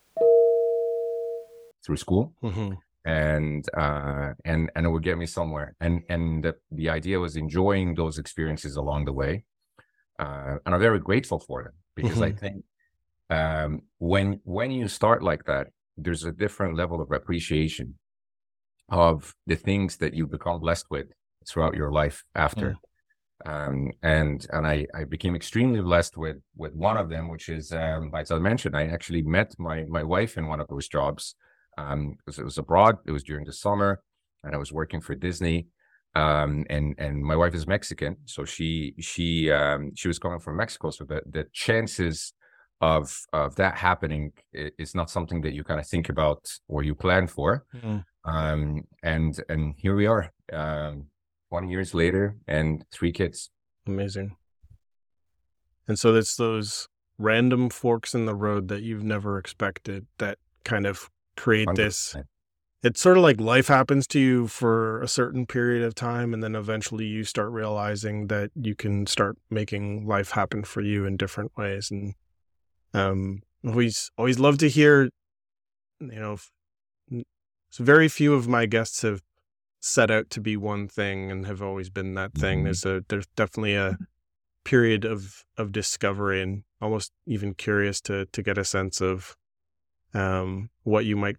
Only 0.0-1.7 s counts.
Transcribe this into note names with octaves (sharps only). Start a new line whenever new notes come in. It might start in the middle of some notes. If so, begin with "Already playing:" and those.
A#4 E5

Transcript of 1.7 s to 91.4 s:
through school. Mm-hmm. And uh, and and it would get me somewhere. And and the, the idea was enjoying those experiences along the way, uh, and I'm very grateful for them because mm-hmm. I think um, when when you start like that, there's a different level of appreciation of the things that you become blessed with throughout your life after. Mm. Um, and and I, I became extremely blessed with with one of them, which is um, as I mentioned, I actually met my my wife in one of those jobs. Um, it was, it was abroad. It was during the summer, and I was working for Disney. Um, and and my wife is Mexican, so she she um, she was coming from Mexico. So the the chances of of that happening is not something that you kind of think about or you plan for. Mm. Um, and and here we are, um, 20 years later, and three kids. Amazing. And so it's those random forks in the road that you've never expected that kind of create 100%. this. It's sort of like life happens to you for a certain period of time, and then eventually you start realizing that you can start making life happen for you in different ways. And um, always always love to hear, you know, so very few of my guests have set out to be one thing and have always been that thing. Mm-hmm. There's a there's definitely a period of of discovery and almost even curious to to get a sense of um, what you might